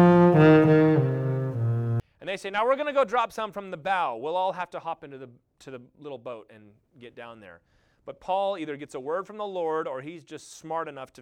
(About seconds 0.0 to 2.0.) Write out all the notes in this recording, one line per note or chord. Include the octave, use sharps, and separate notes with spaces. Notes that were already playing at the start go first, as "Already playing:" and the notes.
Already playing: F3
D#3
D#3
C3
A#2